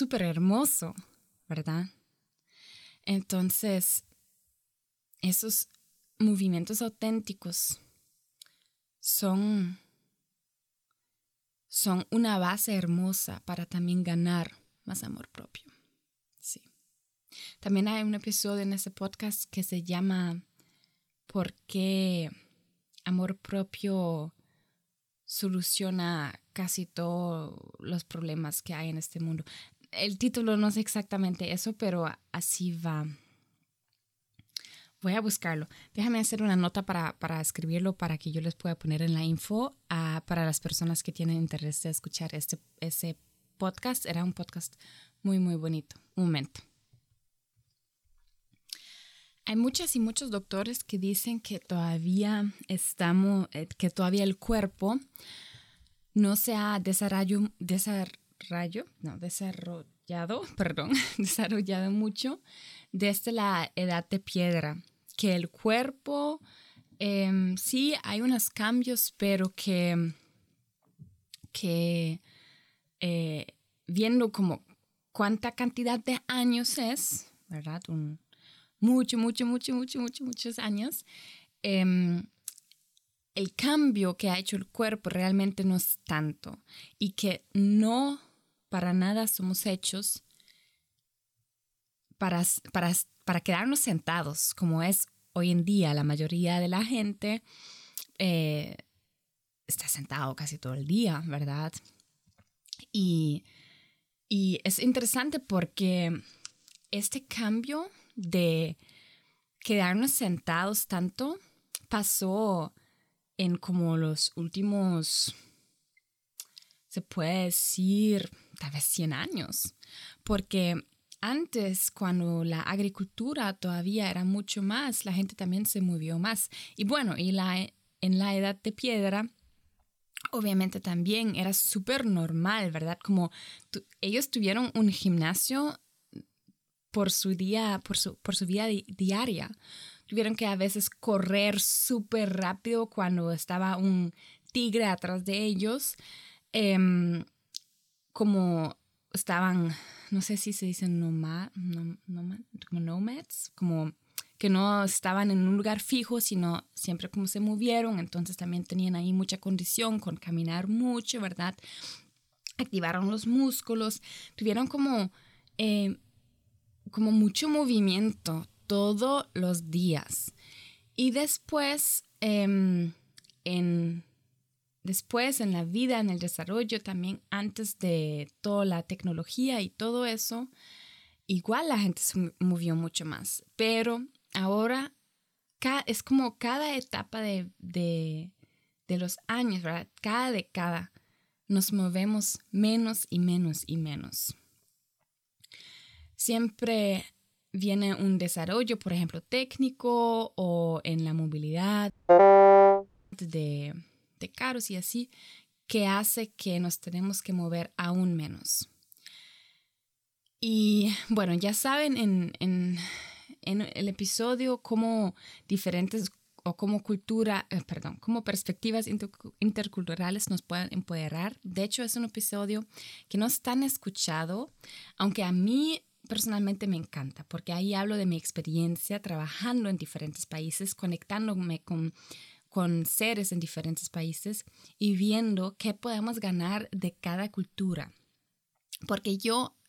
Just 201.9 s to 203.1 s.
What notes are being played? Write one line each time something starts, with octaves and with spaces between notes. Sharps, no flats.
F3
G3